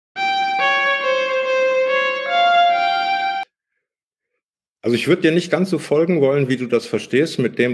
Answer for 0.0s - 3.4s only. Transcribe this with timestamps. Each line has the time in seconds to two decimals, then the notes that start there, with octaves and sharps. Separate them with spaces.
0.17 G5
0.60 C#5
1.02 C5
1.44 C5
1.88 C#5
2.29 F5
2.72 G5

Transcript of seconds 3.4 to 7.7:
also ich würde dir nicht ganz so folgen wollen, wie du das verstehst, mit dem,